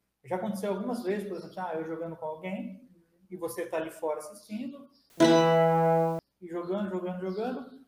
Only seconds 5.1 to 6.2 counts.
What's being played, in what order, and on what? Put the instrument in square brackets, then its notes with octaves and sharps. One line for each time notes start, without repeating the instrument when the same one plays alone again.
[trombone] E3 [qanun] E4 B4 B5